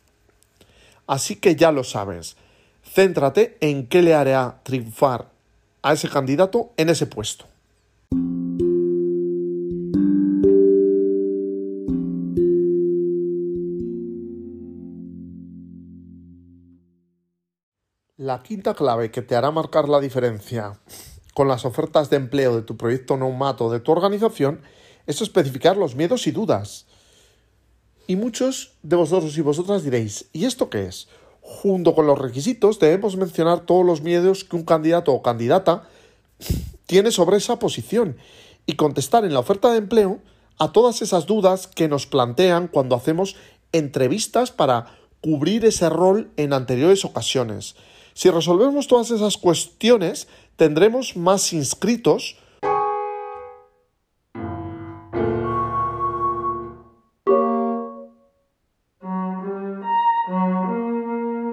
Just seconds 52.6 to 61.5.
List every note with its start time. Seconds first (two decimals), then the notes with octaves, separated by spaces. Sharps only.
52.63 G#4 B4 G5 G#5 C#6
54.35 G1 A2
55.13 D1 A#2 A3
55.45 C#6
57.27 A#3 G4 C#5 C#6
59.02 F#3
59.40 G3
59.83 A#5
60.27 F#3
60.65 A#3
61.03 A#3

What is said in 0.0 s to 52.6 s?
Así que ya lo sabes, Céntrate en qué le hará triunfar a ese candidato en ese puesto. La quinta clave que te hará marcar la diferencia con las ofertas de empleo de tu proyecto neumato de tu organización es especificar los miedos y dudas. Y muchos de vosotros y vosotras diréis, ¿y esto qué es? Junto con los requisitos debemos mencionar todos los miedos que un candidato o candidata tiene sobre esa posición y contestar en la oferta de empleo a todas esas dudas que nos plantean cuando hacemos entrevistas para cubrir ese rol en anteriores ocasiones. Si resolvemos todas esas cuestiones, tendremos más inscritos